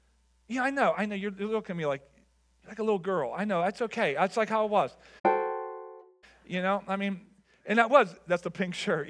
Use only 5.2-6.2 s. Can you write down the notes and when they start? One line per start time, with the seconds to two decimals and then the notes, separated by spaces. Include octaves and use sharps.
5.25 F#4 A4 C5 G5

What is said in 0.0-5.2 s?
Yeah, I know. I know. You're, you're looking at me like, like a little girl. I know. That's okay. That's like how it was.